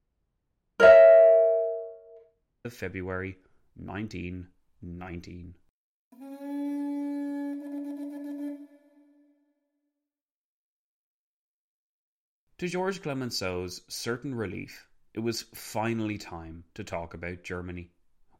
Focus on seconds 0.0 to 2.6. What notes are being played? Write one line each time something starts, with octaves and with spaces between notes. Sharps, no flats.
A#4 C#5 E5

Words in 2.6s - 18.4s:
of February, 1919. To George Clemenceau's certain relief, it was finally time to talk about Germany.